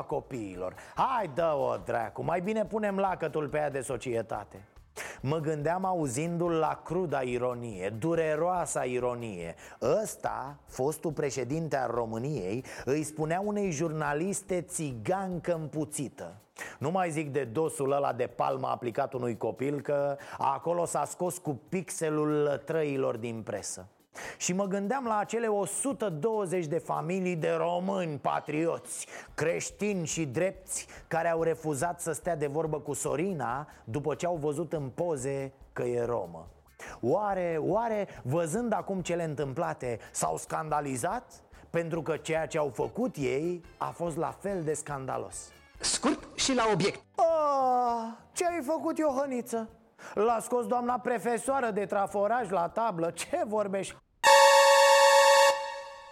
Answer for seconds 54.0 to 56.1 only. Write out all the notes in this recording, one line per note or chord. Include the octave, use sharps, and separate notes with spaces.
C#5 A5 A#5